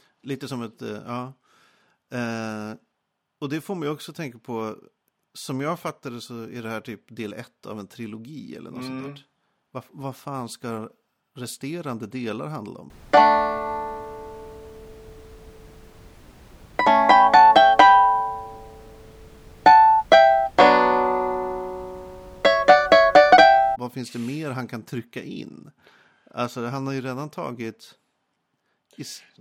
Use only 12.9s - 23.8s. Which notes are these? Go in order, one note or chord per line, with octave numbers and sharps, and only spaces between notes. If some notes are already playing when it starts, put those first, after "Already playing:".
A3 D4 D5 F#5
B5
A3 C#4
G5 B5
F#5 A5
E5 G5
G5 B5
F#5 A5
E5 G5
F#3 B3 D4
C#5 E5
D5 F#5
C#5 E5
D5 F#5
F#5
E5 G5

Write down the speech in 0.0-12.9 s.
Lite som ett, eh, ja. Eh, och det får mig också tänka på, som jag fattade så är det här typ del ett av en trilogi eller något Mm. sånt där. Vad, vad fan ska resterande delar handla om?